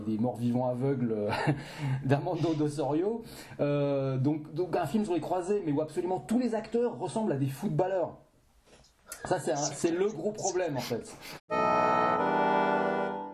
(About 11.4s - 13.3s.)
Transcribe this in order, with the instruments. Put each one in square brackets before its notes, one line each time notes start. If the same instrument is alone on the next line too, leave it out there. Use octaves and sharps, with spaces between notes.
[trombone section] B1 A2 E3 [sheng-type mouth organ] A4 D#5
[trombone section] E2 G3 D4 [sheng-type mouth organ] A#4 B4